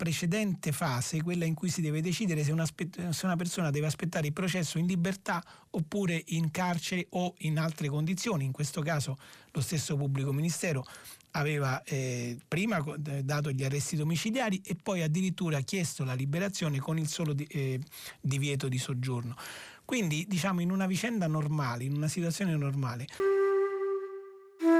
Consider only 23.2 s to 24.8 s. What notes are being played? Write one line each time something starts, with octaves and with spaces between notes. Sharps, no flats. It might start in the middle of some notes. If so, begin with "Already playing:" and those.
Already playing: G4
E4